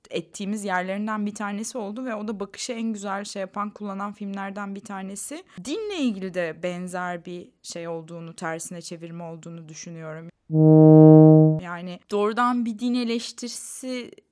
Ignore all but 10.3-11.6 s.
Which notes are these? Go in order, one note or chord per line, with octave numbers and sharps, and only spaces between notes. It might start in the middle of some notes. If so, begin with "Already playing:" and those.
D#3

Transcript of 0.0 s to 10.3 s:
ettiğimiz yerlerinden bir tanesi oldu ve o da bakışı en güzel şey yapan kullanan filmlerden bir tanesi. Dinle ilgili de benzer bir şey olduğunu tersine çevirme olduğunu düşünüyorum.